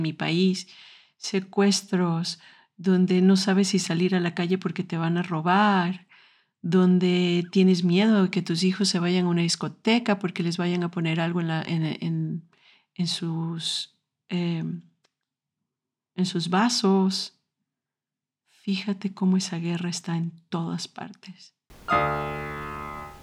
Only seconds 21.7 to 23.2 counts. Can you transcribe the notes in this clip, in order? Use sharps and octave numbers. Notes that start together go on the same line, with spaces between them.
D2 F5 D#6 F6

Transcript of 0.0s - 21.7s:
mi país, secuestros donde no sabes si salir a la calle porque te van a robar, donde tienes miedo de que tus hijos se vayan a una discoteca porque les vayan a poner algo en, en, sus, em, en sus vasos. Fíjate cómo esa guerra está en todas partes.